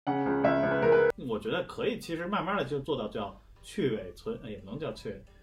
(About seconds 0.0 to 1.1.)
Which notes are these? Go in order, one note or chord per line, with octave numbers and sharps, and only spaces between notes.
C#3 F#5
C#2
C#2 E5
C#2
B4
C#2 A#4
B4